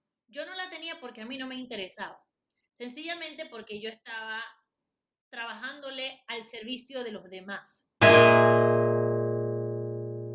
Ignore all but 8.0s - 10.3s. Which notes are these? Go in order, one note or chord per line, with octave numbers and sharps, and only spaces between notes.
A#2 G#3 E5 G#5 A#5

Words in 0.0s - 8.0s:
Yo no la tenía porque a mí no me interesaba. Sencillamente porque yo estaba trabajándole al servicio de los demás.